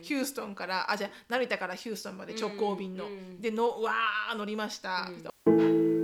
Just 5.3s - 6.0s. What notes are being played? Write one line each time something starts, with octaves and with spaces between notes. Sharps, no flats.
E3 A3